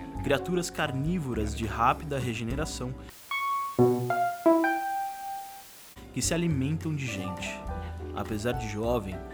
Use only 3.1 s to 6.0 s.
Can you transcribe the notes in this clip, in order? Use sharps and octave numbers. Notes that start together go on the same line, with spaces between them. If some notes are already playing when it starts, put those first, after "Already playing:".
C#6
B2
F5
E4
G5